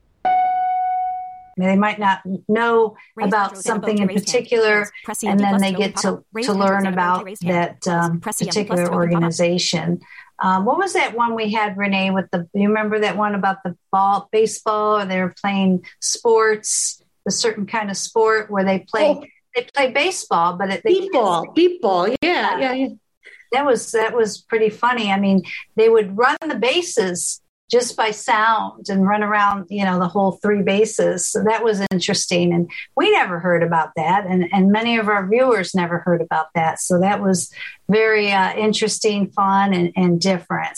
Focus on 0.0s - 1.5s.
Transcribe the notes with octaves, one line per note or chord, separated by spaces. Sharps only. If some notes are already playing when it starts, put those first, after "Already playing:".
F#5